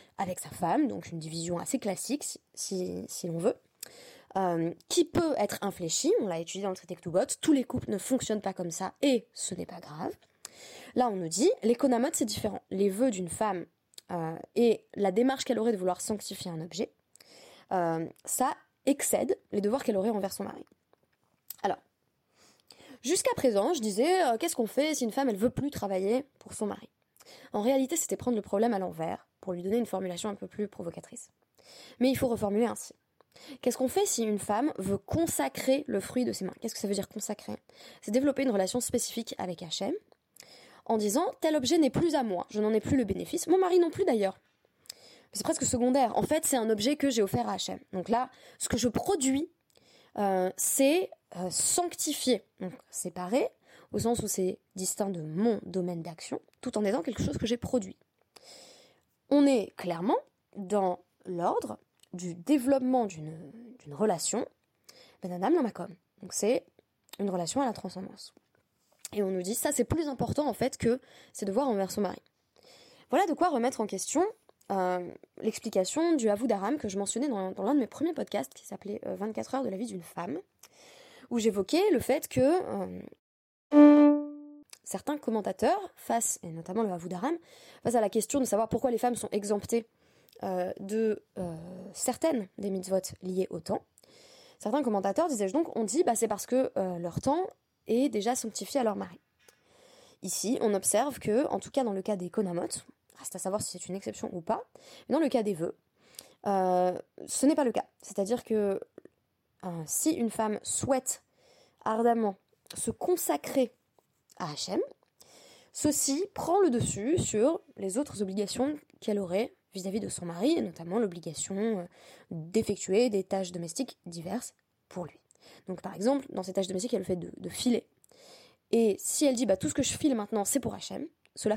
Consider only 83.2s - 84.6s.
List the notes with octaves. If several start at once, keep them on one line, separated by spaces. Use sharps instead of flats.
D4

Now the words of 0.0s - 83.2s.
avec sa femme, donc une division assez classique si, l'on veut. Euh, qui peut être infléchi, on l'a étudié dans le traité Ktubot, tous les couples ne fonctionnent pas comme ça et ce n'est pas grave. Là on nous dit, l'économote c'est différent. Les vœux d'une femme euh, et la démarche qu'elle aurait de vouloir sanctifier un objet, euh, ça excède les devoirs qu'elle aurait envers son mari. Alors, jusqu'à présent, je disais, qu'est-ce qu'on fait si une femme elle veut plus travailler pour son mari? En réalité, c'était prendre le problème à l'envers pour lui donner une formulation un peu plus provocatrice. Mais il faut reformuler ainsi. Qu'est-ce qu'on fait si une femme veut consacrer le fruit de ses mains? Qu'est-ce que ça veut dire consacrer? C'est développer une relation spécifique avec Hachem en disant tel objet n'est plus à moi, je n'en ai plus le bénéfice, mon mari non plus d'ailleurs. C'est presque secondaire. En fait, c'est un objet que j'ai offert à Hachem. Donc là, ce que je produis, euh, c'est euh, sanctifié, donc séparé, au sens où c'est distinct de mon domaine d'action, tout en étant quelque chose que j'ai produit. On est clairement dans l'ordre du développement d'une relation, ben la makom. Donc c'est une relation à la transcendance. Et on nous dit ça c'est plus important en fait que c'est de voir envers son mari. Voilà de quoi remettre en question euh, l'explication du Havou d'Aram que je mentionnais dans, l'un de mes premiers podcasts qui s'appelait 24 euh, heures de la vie d'une femme, où j'évoquais le fait que euh,